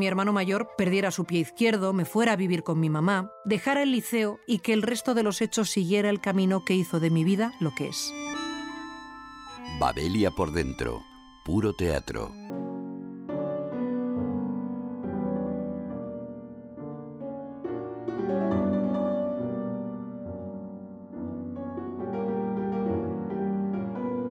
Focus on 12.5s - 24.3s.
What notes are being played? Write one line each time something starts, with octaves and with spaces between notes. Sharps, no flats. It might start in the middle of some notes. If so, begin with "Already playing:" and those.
Already playing: C#3 F#3 A#3 C#4
D3 F#3 C#4 D4 D5
B3 B4
G2 D3 A#3 C#4
E2 C#3 F#3 G3 C#4 G4
B3 B4
C#4 C#5
D4 D5
D4 D5
B2 A#3 D4 D5
D3 A#3 D4
C#4 C#5
A#2 A#3 D4 F#4
F#4
G3 G4
C#4 C#5
E4 E5
G2 F#3 B3 D4 D5
D4 D5
D4 D5
C#4 C#5
D4 D5
B2 G3 A#3
G2 F#3 A#3 C#4
F#2 E3 B3 D4
C#4 C#5
F#4
A#2 G3 C#4 G4
A#3 A#4
G3 G4
G3 G4
A#3 A#4
G2 E3 A#3 C#4 F#4
G3 G4
A#2 A#3 C#4 A#4
B3 B4